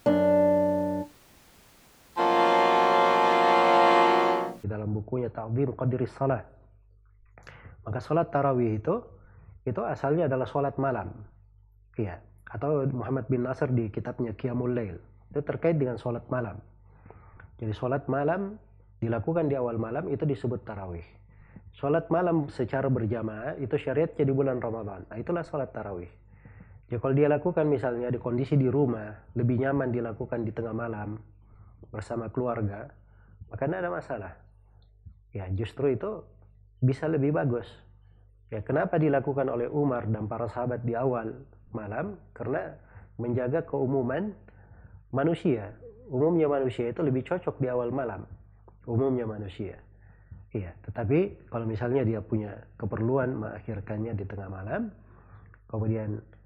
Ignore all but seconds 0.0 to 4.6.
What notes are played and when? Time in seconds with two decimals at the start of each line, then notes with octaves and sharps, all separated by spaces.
0.06 F#2 D4
2.18 B2 F3 F#3 A#3 C#4 F4